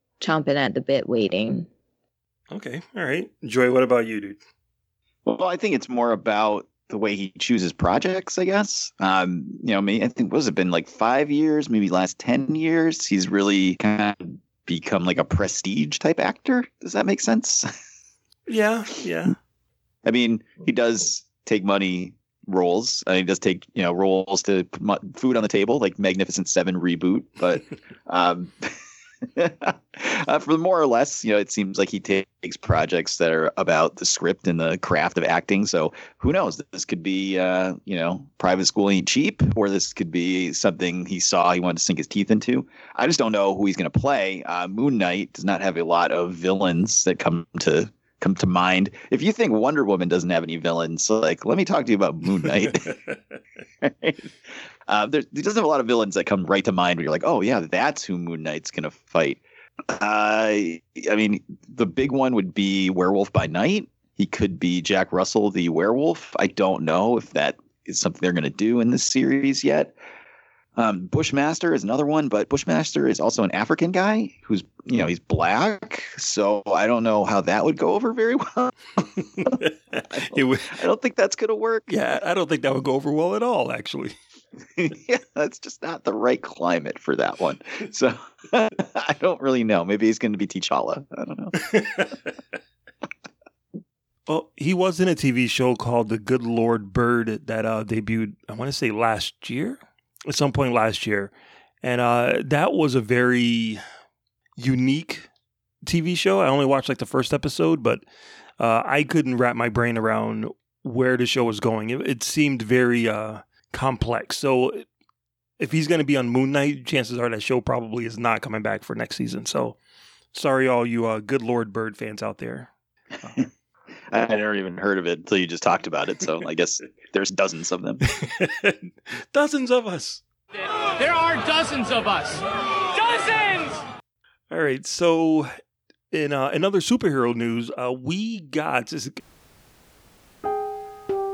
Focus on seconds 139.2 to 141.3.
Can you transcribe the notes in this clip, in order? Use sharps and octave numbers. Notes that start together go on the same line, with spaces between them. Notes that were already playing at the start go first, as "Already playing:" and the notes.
G#4 G5
G4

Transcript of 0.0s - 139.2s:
chomping at the bit waiting. Okay, all right. Joy, what about you, dude? Well, I think it's more about the way he chooses projects, I guess. Um, you know, me, I think, what has it been like five years, maybe last 10 years? He's really kind of become like a prestige type actor. Does that make sense? Yeah, yeah. I mean, he does take money roles. Uh, he does take you know roles to put food on the table, like Magnificent Seven reboot. But um, uh, for more or less, you know, it seems like he takes projects that are about the script and the craft of acting. So who knows? This could be uh, you know Private School Ain't Cheap, or this could be something he saw he wanted to sink his teeth into. I just don't know who he's going to play. Uh, Moon Knight does not have a lot of villains that come to come to mind. If you think Wonder Woman doesn't have any villains, like let me talk to you about Moon Knight. uh, there, there doesn't have a lot of villains that come right to mind where you're like, oh yeah, that's who Moon Knight's gonna fight. Uh, I mean, the big one would be Werewolf by Night. He could be Jack Russell, the werewolf. I don't know if that is something they're going to do in this series yet. Um, Bushmaster is another one, but Bushmaster is also an African guy who's, you know, he's black. So I don't know how that would go over very well. It would, I don't think that's going to work. yeah, I don't think that would go over well at all, actually. yeah, that's just not the right climate for that one. So I don't really know. Maybe he's going to be T'Challa. I don't know. Well, he was in a TV show called The Good Lord Bird that uh, debuted, I want to say last year, at some point last year. And uh, that was a very unique TV show. I only watched like the first episode, but uh, I couldn't wrap my brain around where the show was going. It, it seemed very uh, complex. So if he's going to be on Moon Knight, chances are that show probably is not coming back for next season. So sorry, all you uh, Good Lord Bird fans out there. I never even heard of it until you just talked about it. So I guess there's dozens of them. Dozens of us. There are dozens of us. Dozens! All right. So, in uh, another superhero news, uh, we got